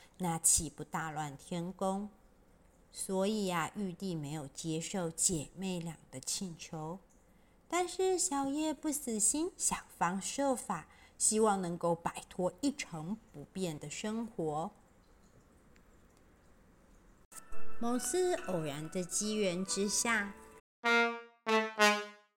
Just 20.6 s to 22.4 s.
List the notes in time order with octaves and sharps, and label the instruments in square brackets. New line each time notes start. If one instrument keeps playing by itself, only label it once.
[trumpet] A#3
A3
G#3